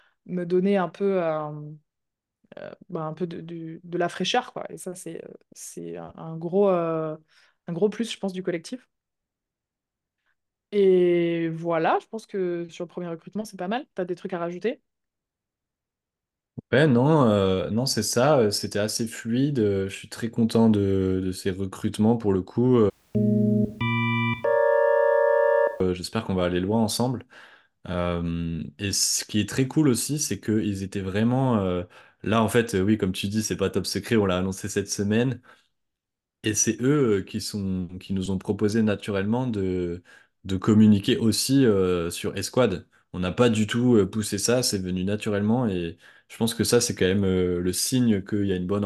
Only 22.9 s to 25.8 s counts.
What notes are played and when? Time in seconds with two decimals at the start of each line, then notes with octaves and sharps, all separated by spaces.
23.15 A#2 G#3
23.81 A#2 B5 D6
24.44 A#4 C#5 D5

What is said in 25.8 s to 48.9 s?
J'espère qu'on va aller loin ensemble. Et ce qui est très cool aussi, c'est qu'ils étaient vraiment là. En fait, oui, comme tu dis, c'est pas top secret. On l'a annoncé cette semaine. Et c'est eux qui nous ont proposé naturellement de, communiquer aussi sur Esquad. On n'a pas du tout euh, poussé ça, c'est venu naturellement et je pense que ça, c'est quand même euh, le signe qu'il y a une bonne